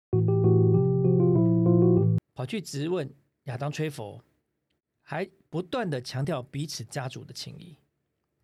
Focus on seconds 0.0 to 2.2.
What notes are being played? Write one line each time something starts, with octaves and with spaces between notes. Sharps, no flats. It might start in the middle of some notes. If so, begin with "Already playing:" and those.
A2 E3 F#4
G4
A2 E3 F#4
C3 F3 G4
C3 F3 F#4
F4
A#2 F3 E4
A#2 F3 F4
F#4
A2 E3 G4